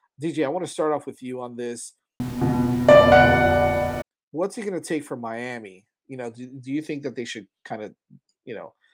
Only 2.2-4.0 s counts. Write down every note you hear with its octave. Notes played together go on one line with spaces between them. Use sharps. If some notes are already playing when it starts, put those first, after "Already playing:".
Already playing: B2
B2
B2 D5
F#5